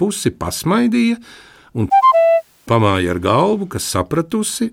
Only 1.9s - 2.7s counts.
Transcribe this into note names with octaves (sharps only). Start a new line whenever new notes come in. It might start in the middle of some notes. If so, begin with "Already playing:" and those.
G5
C6
E5